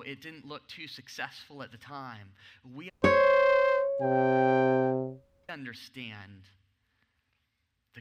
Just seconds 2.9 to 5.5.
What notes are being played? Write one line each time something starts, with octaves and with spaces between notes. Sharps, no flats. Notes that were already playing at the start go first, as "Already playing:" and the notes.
C5 C#5
C3 G5